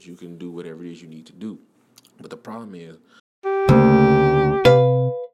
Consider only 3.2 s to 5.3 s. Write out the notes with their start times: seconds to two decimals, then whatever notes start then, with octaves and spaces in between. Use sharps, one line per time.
3.45 G4
3.69 D2 C#3 A3 A#3
4.65 C3 B4 F5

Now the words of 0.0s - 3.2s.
You can do whatever it is you need to do. But the problem is,